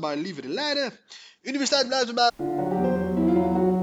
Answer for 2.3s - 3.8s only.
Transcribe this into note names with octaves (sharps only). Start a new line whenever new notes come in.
D3 F4
F#3 F#4
G4
E2
C5
F#3
E2 E4
F4
F#3 E4
F#3 F#4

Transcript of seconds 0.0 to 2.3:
bij Liever in Leiden. Universiteit blijft erbij